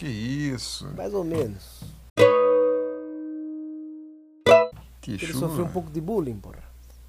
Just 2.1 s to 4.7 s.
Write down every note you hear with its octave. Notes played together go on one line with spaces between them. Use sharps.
D#4 B4 C#5
B4 D5 E5